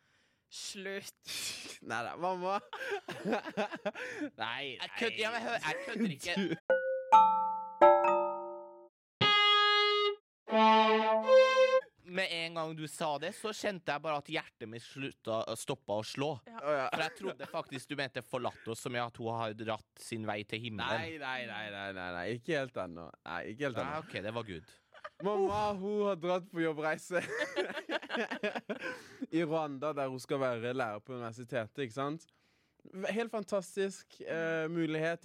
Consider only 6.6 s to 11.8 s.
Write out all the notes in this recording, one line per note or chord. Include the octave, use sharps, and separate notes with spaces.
C5
A5 D6 E6
F4 D5 G5 A5 E6
A#5 D#6
G#4
A3
C5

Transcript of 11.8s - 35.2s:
Med en gang du sa det, så kjente jeg bare at hjertet mitt slutta, stoppa å slå. Å, ja. For jeg trodde faktisk du mente forlatt oss, som i at hun har dratt sin vei til himmelen. nei, nei, nei, nei, nei. ikke helt ennå. Nei, ikke helt ennå. Nei. OK, det var good. Mamma hun har dratt på jobbreise i Rwanda, der hun skal være lærer på universitetet. ikke sant? Helt fantastisk eh, mulighet.